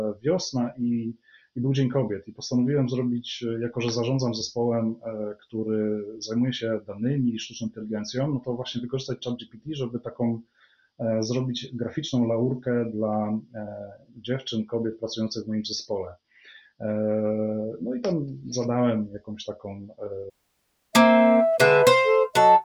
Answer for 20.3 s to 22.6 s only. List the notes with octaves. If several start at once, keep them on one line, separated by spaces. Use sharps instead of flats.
A#3 C4 E5
D3 G#3 B4 E5
C5 F5
A4
F#3 A4 D#5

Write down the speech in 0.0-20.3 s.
wiosna i, i był Dzień Kobiet. I postanowiłem zrobić, jako że zarządzam zespołem, który zajmuje się danymi i sztuczną inteligencją, no to właśnie wykorzystać ChatGPT, żeby taką zrobić graficzną laurkę dla dziewczyn, kobiet pracujących w moim zespole. E, no i tam zadałem jakąś taką e,